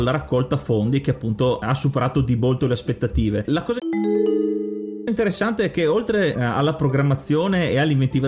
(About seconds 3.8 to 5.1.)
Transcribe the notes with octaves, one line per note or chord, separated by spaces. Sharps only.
E4
G#3
G#4
A4
D#4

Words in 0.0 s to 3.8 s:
la raccolta fondi che appunto ha superato di molto le aspettative. La cosa